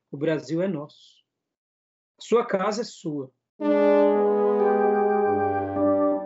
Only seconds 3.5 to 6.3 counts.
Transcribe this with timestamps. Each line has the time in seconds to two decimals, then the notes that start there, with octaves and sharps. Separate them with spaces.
3.61 G#3 D4
4.16 B3
4.60 G4
5.26 G2
5.76 G3 D4